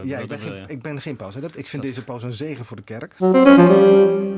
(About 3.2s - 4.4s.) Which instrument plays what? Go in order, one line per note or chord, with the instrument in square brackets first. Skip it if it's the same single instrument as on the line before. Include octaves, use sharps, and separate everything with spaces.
[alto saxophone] F#3
C4
C#4
F3
G3